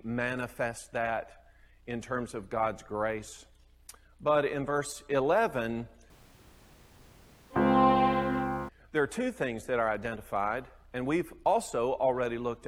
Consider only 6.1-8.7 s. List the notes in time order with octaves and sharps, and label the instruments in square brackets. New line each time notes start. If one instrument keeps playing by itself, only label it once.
[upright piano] C#2 [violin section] C4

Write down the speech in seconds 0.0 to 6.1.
manifest that in terms of God's grace. But in verse 11,